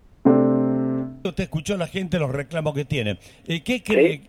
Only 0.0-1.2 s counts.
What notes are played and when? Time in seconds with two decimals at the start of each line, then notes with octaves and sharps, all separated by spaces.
0.25 C3 A3 C4 D4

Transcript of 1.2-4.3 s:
Usted escuchó a la gente los reclamos que tiene. Eh, ¿Qué cree Sí.